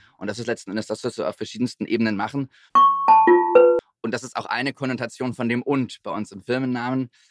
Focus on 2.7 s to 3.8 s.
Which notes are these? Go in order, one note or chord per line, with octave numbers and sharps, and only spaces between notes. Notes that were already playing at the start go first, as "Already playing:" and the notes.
C#6
A5
F4
B4